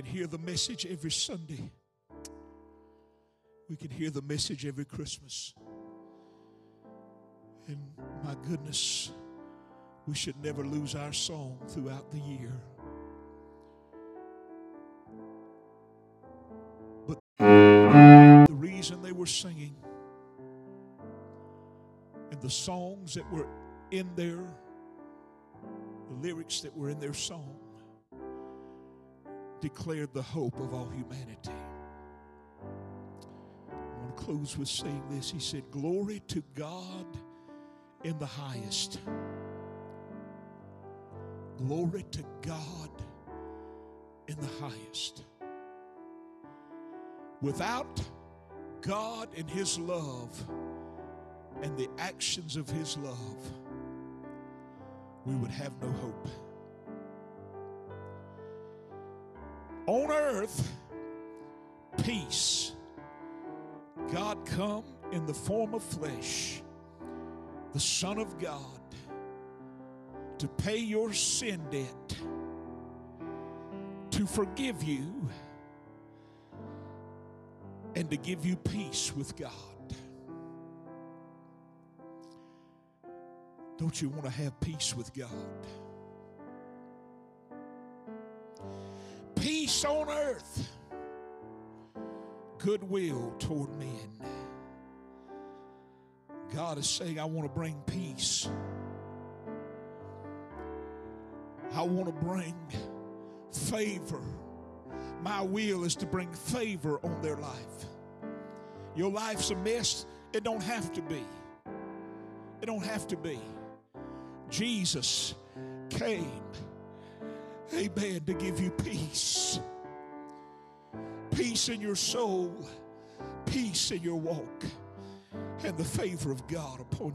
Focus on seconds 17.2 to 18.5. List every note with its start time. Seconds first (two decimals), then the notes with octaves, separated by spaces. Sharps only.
17.40 G#2
17.90 D3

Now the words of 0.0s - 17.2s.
hear the message every Sunday. We can hear the message every Christmas. And my goodness, we should never lose our song throughout the year. But